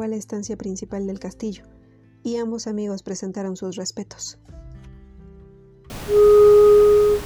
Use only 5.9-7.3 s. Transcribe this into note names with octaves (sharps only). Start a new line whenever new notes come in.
G#4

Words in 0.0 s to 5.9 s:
a la estancia principal del castillo, y ambos amigos presentaron sus respetos.